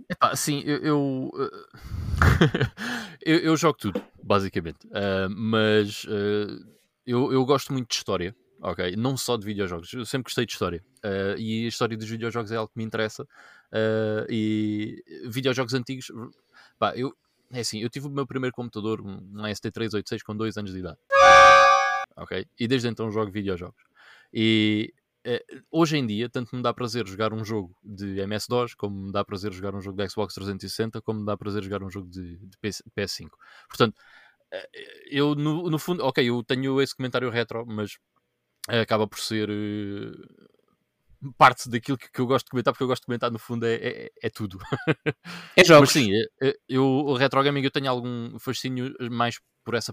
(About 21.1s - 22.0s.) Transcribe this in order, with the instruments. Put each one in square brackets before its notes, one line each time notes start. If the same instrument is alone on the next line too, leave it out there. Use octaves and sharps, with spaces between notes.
[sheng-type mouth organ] C#5
D#6
D6
F#5
G5